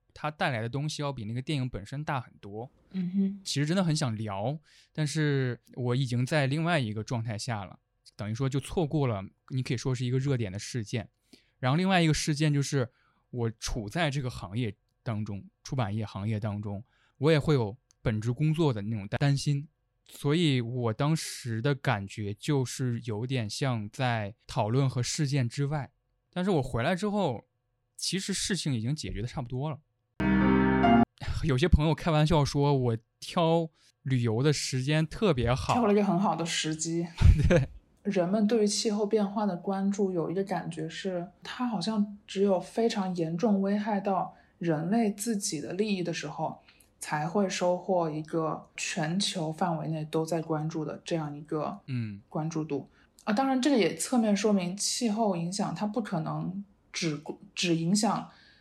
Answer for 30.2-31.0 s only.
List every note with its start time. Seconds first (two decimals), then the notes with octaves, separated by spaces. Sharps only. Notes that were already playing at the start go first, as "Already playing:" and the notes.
Already playing: C2 D#3
30.41 C3
30.83 A#2 F5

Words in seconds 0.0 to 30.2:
它带来的东西要比那个电影本身大很多。嗯哼，其实真的很想聊，但是我已经在另外一个状态下了，等于说就错过了，你可以说是一个热点的事件。然后另外一个事件就是我处在这个行业当中，出版业行业当中，我也会有本职工作的那种担心，所以我当时的感觉就是有点像在讨论和事件之外。但是我回来之后，其实事情已经解决的差不多了。